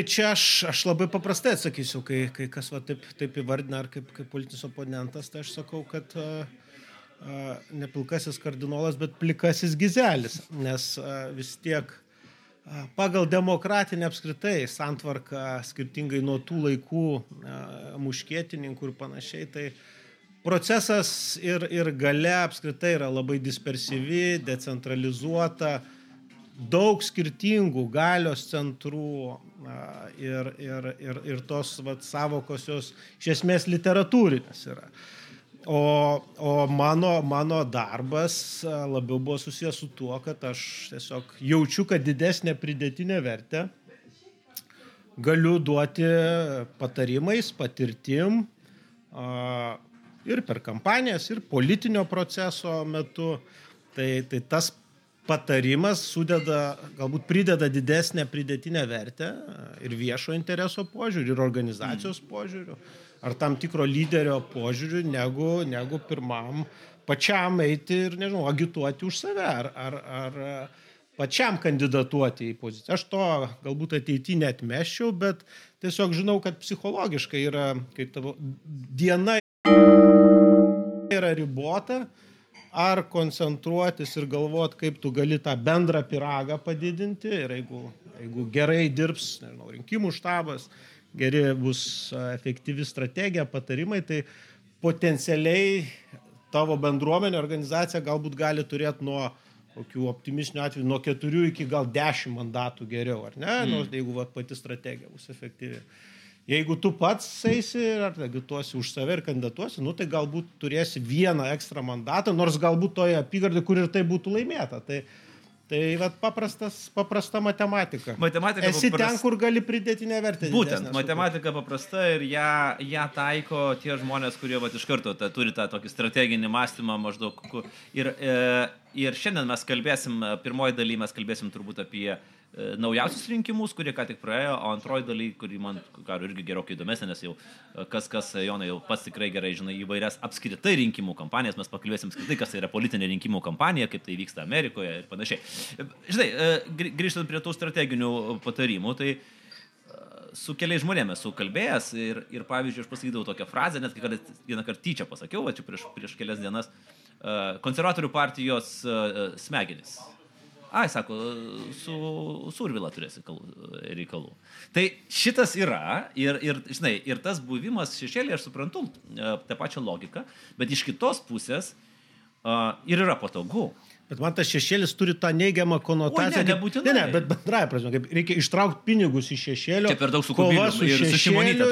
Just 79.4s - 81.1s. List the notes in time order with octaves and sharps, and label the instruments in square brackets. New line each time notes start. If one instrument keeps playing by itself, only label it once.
[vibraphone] G3 G#3 D#4 E4 A#4 D5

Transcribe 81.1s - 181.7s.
yra ribota, ar koncentruotis ir galvoti, kaip tu gali tą bendrą piragą padidinti ir jeigu, jeigu gerai dirbs, nežinau, rinkimų štabas, geri bus a, efektyvi strategija, patarimai, tai potencialiai tavo bendruomenė, organizacija galbūt gali turėti nuo kokių optimistinių atvejų nuo 4 iki gal 10 mandatų geriau, ar ne, mm. nu, jeigu va, pati strategija bus efektyvi. Jeigu tu pats eisi ar agituosi už save ir kandidatuosi, nu, tai galbūt turėsi vieną ekstra mandatą, nors galbūt toje apygardoje, kur ir tai būtų laimėta. Tai, tai vat, paprastas, paprasta matematika. Matematika Esi papras- ten, kur gali pridėtinę vertę. Būtent, didesnę matematika paprasta ir ją, ją taiko tie žmonės, kurie vat, iš karto ta, turi tą tokį strateginį mąstymą maždaug. Ir, e, ir šiandien mes kalbėsim, pirmoji daly mes kalbėsim turbūt apie e, naujausius rinkimus, kurie ką tik praėjo, o antroji daly, kuri man, ką irgi gerokai įdomesnė, nes jau e, kas, kas, Jonai, jau pats tikrai gerai žinai įvairias apskritai rinkimų kampanijas, mes pakalbėsim apskritai, kas tai yra politinė rinkimų kampanija, kaip tai vyksta Amerikoje ir panašiai. Žinai, grįžtant prie tų strateginių patarimų, tai su keliais žmonėmis esu kalbėjęs ir, ir pavyzdžiui, aš pasakydavau tokią frazę, net kai vieną kartą tyčia pasakiau, va čia prieš, prieš kelias dienas, konservatorių partijos smegenis Ai, sako, su Survila turėsi reikalų. Tai šitas yra ir, ir, žinai, ir tas buvimas šešėlė, aš suprantu e, tą pačią logiką, bet iš kitos pusės uh, ir yra patogu. Bet man tas šešėlis turi tą neigiamą konotaciją. O, ne, nebūtinai. Ne, ne, bet bendrai prasme, kaip reikia ištraukti pinigus iš šešėlio. Čia per daug su kova su ir su šimonytė